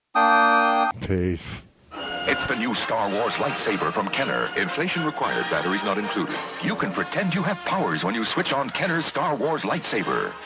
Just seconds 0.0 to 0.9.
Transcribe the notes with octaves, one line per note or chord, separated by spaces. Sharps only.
A#3 D4 G5 D#6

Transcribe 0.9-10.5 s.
Peace. It's the new Star Wars lightsaber from Kenner. Inflation required, batteries not included. You can pretend you have powers when you switch on Kenner's Star Wars lightsaber.